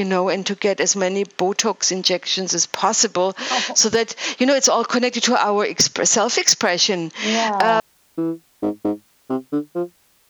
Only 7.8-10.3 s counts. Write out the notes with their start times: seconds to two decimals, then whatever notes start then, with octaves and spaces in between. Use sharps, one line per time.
8.17 E3
8.62 G#2
8.85 G#2
9.30 C3
9.52 D3
9.75 F3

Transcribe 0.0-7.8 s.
you know, and to get as many Botox injections as possible, oh. so that you know it's all connected to our exp- self-expression, yeah.